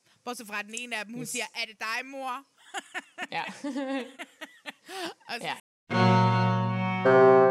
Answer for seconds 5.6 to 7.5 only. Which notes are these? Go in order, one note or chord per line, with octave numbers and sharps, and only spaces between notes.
A#2 F#3
F#3
C3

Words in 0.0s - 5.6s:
Bortset fra den ene af dem, hun Yes. siger, er det dig, mor? Ja. Og så ja.